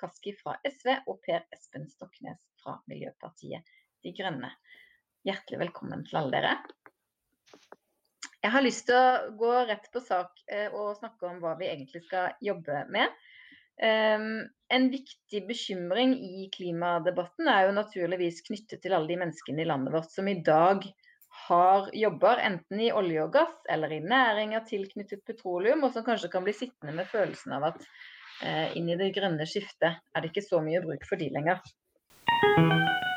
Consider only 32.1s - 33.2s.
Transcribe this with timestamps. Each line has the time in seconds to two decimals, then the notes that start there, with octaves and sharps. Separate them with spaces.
32.28 A#5
32.43 G#4
32.57 E3
32.71 G5
32.87 F#5
33.02 F#5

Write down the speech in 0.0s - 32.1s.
Kaski fra SV og Per Espen Stoknes fra Miljøpartiet De Grønne. Hjertelig velkommen til alle dere. Jeg har lyst til å gå rett på sak eh, og snakke om hva vi egentlig skal jobbe med. Um, en viktig bekymring i klimadebatten er jo naturligvis knyttet til alle de menneskene i landet vårt som i dag har jobber enten i olje og gass eller i næringer tilknyttet petroleum, og som kanskje kan bli sittende med følelsen av at uh, inn i det grønne skiftet er det ikke så mye bruk for de lenger.